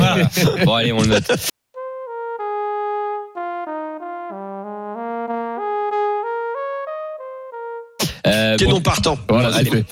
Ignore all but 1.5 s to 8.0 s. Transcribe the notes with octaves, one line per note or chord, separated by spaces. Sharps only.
C5
A#4
G#4
F4
D#4
F4
G3
G#3
A#3
A#3
G#4
G#4
A#4
C#5
D#5
C5
A#4